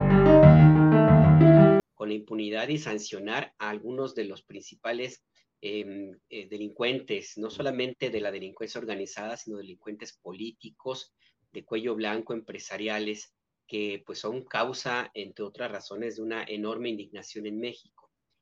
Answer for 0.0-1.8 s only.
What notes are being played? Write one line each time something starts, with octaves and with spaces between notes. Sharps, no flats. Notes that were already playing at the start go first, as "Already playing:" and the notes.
Already playing: G1
G3
D#4
D#2
D#3
D#3
A3
D#2
D#2
E4
G3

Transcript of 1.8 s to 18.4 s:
con, la impunidad y sancionar a algunos de los principales em, eh, delincuentes, no solamente de la delincuencia organizada, sino delincuentes políticos, de cuello blanco, empresariales, que pues son causa, entre otras razones, de una enorme indignación en México.